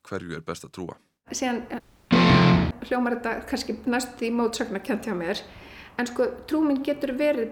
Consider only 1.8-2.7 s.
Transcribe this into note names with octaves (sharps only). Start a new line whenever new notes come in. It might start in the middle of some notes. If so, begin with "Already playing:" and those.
F3 A3 B3
C3 D#3 G#3
D#2 A#2 D#3